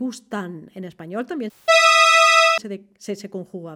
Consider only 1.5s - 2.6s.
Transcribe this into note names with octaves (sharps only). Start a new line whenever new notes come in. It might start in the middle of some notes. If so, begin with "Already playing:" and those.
E5 D#6